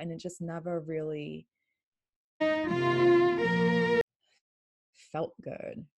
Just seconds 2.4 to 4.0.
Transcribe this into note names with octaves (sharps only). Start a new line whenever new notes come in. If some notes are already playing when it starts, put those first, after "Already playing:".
Already playing: D#4
C3 D#3 A#3 F4
A#2 F3 A#3 A#4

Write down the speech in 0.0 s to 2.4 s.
And it just never really